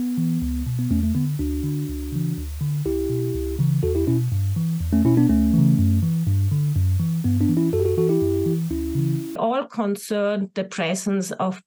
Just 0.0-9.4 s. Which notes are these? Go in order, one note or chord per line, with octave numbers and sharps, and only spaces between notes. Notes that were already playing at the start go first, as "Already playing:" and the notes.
Already playing: B3
E3
C#2
B2
B3
E2 A3 C#4
A3
D3 B3
D2 D4 F#4
D3
C#2
C#3 E3
D2
D3
C#2 E4 G4
B2
C#2
C#3 E3
E2 F#4 A4
E4 G4
B2 C#4 E4
G2
E3
E2
A3 C#4
B2 C#4 E4
B3 D4
D2 A3 C#4
C#3 E3
F#2
E3
G2
D3
F#2
E3
G2 B3
B3 D4
E3
C#4 E4
F#2 F#4 A4
G4
F#4 A4
E3 F#4 A4
E4 G4
F#2
E3
D2 C#4 E4
C#3 E3